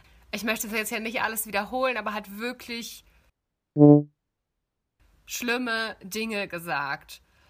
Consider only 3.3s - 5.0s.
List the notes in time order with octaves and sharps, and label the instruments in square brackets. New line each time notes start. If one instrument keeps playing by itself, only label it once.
[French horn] D3